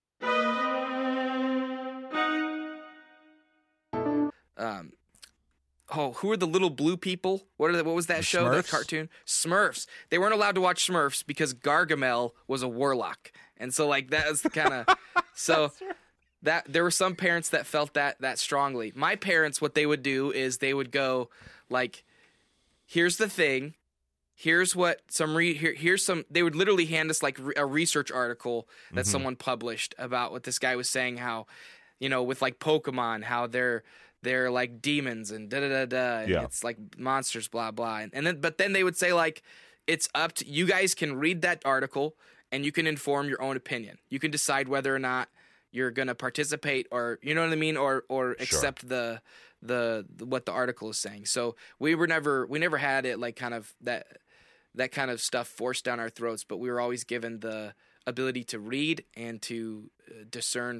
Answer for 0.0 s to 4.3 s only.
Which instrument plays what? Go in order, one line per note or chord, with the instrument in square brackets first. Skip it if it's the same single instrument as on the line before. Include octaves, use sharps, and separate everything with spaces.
[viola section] A#3 B4 D#5
C4
D#4 F#5
[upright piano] B2 E4 A4
[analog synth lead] D4